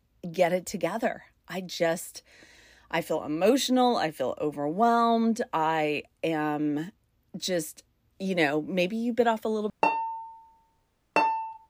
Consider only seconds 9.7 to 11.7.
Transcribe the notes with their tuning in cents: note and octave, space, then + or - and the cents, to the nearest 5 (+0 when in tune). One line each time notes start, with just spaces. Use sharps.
A5 +45
A5 +25